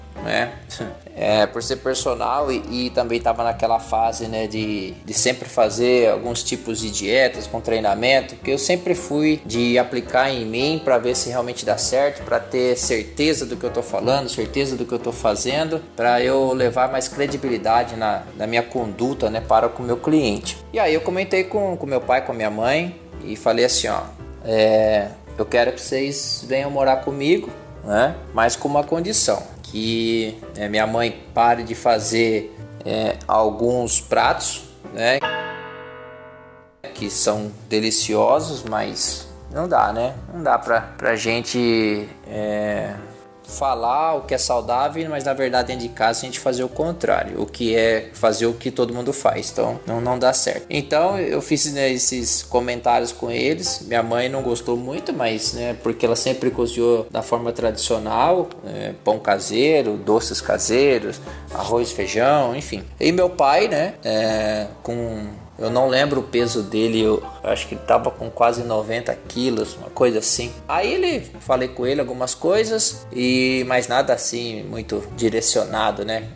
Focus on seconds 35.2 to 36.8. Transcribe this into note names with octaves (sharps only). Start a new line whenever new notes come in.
F1 B3 D#5 A5 G#6 F7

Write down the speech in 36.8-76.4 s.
Que são deliciosos, mas não dá, né? Não dá pra, pra gente é, falar o que é saudável, mas na verdade dentro de casa a gente fazer o contrário, o que é fazer o que todo mundo faz, então não, não dá certo. Então eu fiz né, esses comentários com eles, minha mãe não gostou muito, mas né, porque ela sempre cozinhou da forma tradicional, né, pão caseiro, doces caseiros, arroz, feijão, enfim. E meu pai, né, é, com eu não lembro o peso dele, eu acho que ele tava com quase 90 quilos, uma coisa assim. Aí ele, falei com ele algumas coisas e mais nada assim muito direcionado, né?